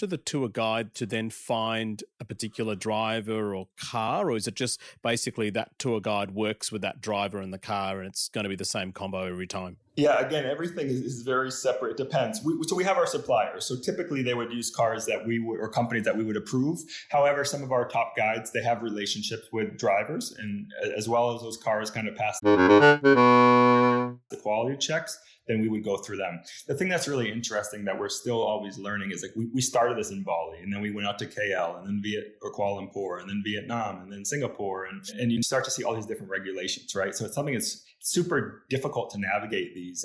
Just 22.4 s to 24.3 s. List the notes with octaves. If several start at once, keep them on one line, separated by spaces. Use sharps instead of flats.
G#2
F#2
G#2
D3
C#3
B2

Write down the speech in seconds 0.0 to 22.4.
to the tour guide to then find a particular driver or car or is it just basically that tour guide works with that driver and the car and it's going to be the same combo every time? Yeah again everything is, is very separate. It depends. We, so we have our suppliers. So typically they would use cars that we would or companies that we would approve. However some of our top guides they have relationships with drivers and as well as those cars kind of pass